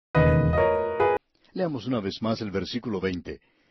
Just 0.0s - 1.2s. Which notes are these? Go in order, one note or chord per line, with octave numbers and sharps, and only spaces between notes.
E1 D#2 C#3 B4 D#5
D#5
A#4 C#5
G#4 B4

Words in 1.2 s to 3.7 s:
Leamos una vez más el versículo veinte.